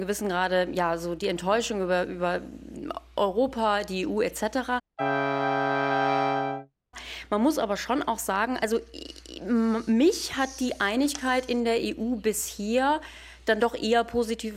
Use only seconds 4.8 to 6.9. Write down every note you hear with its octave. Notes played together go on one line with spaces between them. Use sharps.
C#3 E5 G5